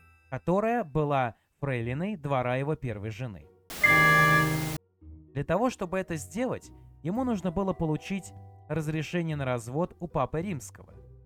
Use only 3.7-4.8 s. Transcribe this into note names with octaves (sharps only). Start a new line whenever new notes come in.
D2 C3 D#3 D5 G#6 C7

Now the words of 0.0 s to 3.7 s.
которая была фрейлиной двора его первой жены.